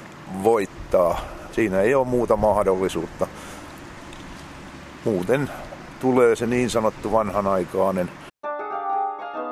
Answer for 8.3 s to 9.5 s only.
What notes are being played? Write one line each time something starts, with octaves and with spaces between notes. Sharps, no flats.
D4 D5 A5
G#4 A4 D5 F#5
G4 F5 G5
G#4 A#5
F5 G#5 A#5 C#6
B3 C#4 D#4 A5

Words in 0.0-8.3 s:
voittaa. Siinä ei ole muuta mahdollisuutta. Muuten tulee se niin sanottu vanhanaikainen